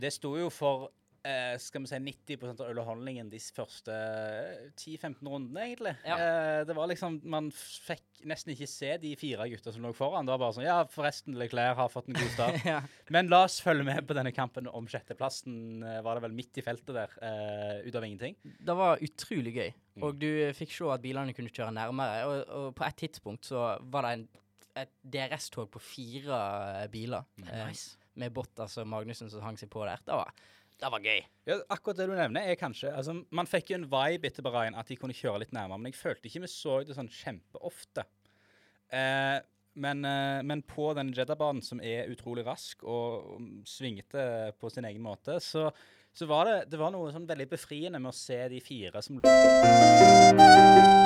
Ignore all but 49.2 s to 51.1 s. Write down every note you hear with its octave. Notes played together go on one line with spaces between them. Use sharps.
C4 E5
C4
A#2 F5
D#4
G3
D#4
D#4 G5
F#5
G3 G5
G3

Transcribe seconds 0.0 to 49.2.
det sto jo for eh, skal vi si 90% av underholdningen de første eh, 10-15 rundene, egentlig. Ja. Eh, det var liksom Man fikk nesten ikke se de fire gutta som lå foran. Det var bare sånn Ja, forresten, Leclerc har fått en god start. ja. Men la oss følge med på denne kampen om sjetteplassen. eh, var det vel midt i feltet der, eh, ut av ingenting. Det var utrolig gøy. Mm. Og du eh, fikk se at bilene kunne kjøre nærmere. Og, og på et tidspunkt så var det en, et DRS-tog på fire eh, biler. eh, Nice. med Bottas og Magnussen som hang seg på der. Det var, det var gøy. Ja, akkurat det du nevner, er kanskje altså, Man fikk jo en vibe etter Bahrain at de kunne kjøre litt nærmere, men jeg følte ikke vi så det sånn kjempeofte. Eh, men, eh, men på den Jeddah-banen, som er utrolig rask og og svingete på sin egen måte, så, så var det, det var noe sånn veldig befriende med å se de fire som